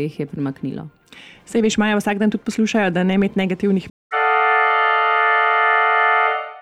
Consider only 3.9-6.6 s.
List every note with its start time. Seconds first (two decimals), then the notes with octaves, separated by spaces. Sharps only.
4.12 A4 D5 D#5 F5 F#5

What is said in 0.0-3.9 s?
jih je premaknilo. Sej veš, Maja vsak dan tudi poslušajo, da ne imeti negativnih